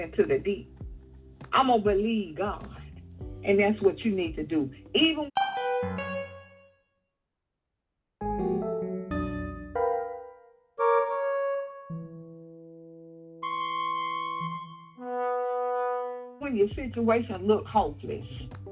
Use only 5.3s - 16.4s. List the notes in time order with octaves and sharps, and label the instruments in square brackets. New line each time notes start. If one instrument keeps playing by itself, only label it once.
[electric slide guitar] G5
B4
F#2
C#5
[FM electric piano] G#1 G#3 G#4 G#5
F3 G#3 A#3 F#4 G4
A4 E5
F#3
A#1 E2 F#3 D4 D#6 A6
A#4 B4 F5 G5 A#5 B5
[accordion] A#4 C#5 D6
C#5
[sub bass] E3
[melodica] C6 C#6
[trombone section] B3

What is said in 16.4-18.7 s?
when your situation look hopeless,